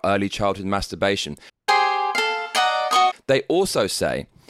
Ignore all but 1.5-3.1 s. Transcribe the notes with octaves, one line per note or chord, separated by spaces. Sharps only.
G4 G#4 C5 G#5
A4 F5
D5 D#5 F#5 A#5
F#4 D#5 C#6 D#6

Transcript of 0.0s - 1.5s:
early childhood masturbation.